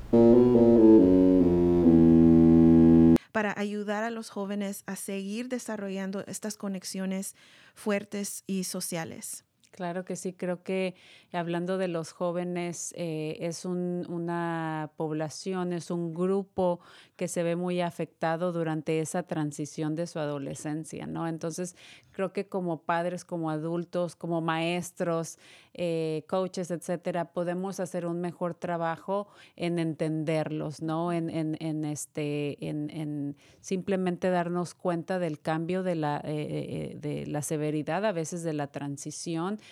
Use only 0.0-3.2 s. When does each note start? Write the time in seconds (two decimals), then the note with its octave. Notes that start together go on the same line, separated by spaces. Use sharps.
0.13 A#2
0.34 B2
0.55 A#2
0.77 A2
0.99 F#2
1.41 F2
1.83 E2